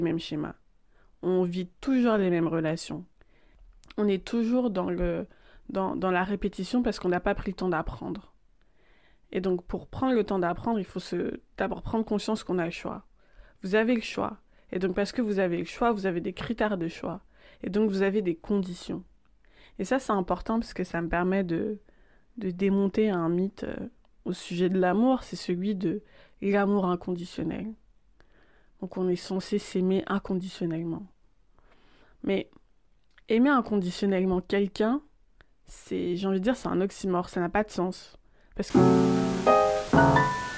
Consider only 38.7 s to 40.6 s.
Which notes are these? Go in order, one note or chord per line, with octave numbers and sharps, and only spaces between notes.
C3 F#3 A3
G#4 C5 D#5 G5
D#1 C#3 E5 A#5 F#6
B5 A6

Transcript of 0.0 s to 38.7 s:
mêmes schémas. On vit toujours les mêmes relations. On est toujours dans le dans, dans la répétition parce qu'on n'a pas pris le temps d'apprendre. Et donc pour prendre le temps d'apprendre, il faut d'abord prendre conscience qu'on a le choix. Vous avez le choix. Et donc parce que vous avez le choix, vous avez des critères de choix. Et donc vous avez des conditions. Et ça c'est important parce que ça me permet de de démonter un mythe euh, au sujet de l'amour, c'est celui de l'amour inconditionnel. Donc on est censé s'aimer inconditionnellement. Mais aimer inconditionnellement quelqu'un, c'est, j'ai envie de dire, c'est un oxymore, ça n'a pas de sens. Parce